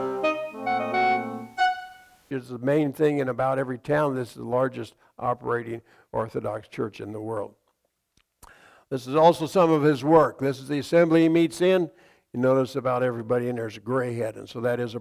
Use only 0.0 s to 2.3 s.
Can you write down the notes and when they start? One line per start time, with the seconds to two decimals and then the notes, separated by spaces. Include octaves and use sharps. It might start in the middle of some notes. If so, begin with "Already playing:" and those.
Already playing: C3 G3 C4
0.23 D#4 D#5
0.51 A#2 A3 C4
0.65 F#5
0.79 D#5
0.93 F#4 F#5
1.58 F#5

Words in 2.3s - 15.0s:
It's the main thing in about every town. This is the largest operating Orthodox church in the world. This is also some of his work. This is the assembly he meets in. You notice about everybody in there is a gray head, and so that is a